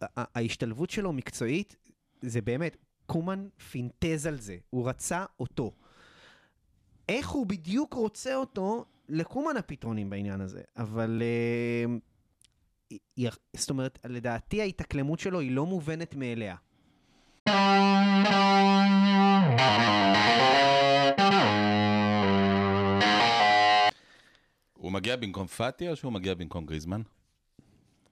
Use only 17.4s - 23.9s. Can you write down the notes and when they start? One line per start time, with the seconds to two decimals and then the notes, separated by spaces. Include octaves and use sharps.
17.47 G#3
17.53 G3
18.24 G#3
18.31 G3
19.50 A#2
19.58 C3
19.68 G#2
19.78 A#2
19.87 G#2
20.01 G2
20.14 G#2
20.27 A#2
20.39 C3
20.53 C#3
21.18 G3
21.31 G3
21.44 G#2
22.22 G2
23.00 G#2
23.20 A#2
23.40 G#2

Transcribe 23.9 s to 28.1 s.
הוא מגיע במקום פאטי או שהוא מגיע במקום גריזמן?